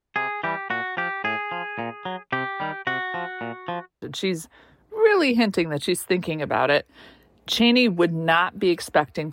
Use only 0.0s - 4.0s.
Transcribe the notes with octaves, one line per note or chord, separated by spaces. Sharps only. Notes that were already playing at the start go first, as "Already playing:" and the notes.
C3 G#4
E3 G3 G4
A#2 F#4
F3 G4
A2 G#4
F3
A#2
F#3
C3 G4
D#3 G3
C3 F#4
F3
A#2
F3